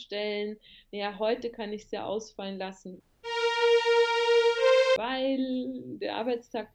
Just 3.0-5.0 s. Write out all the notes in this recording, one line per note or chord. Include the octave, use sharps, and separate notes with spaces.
A#4
C5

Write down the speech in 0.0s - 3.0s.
stellen, ja, heute kann ich es ja ausfallen lassen,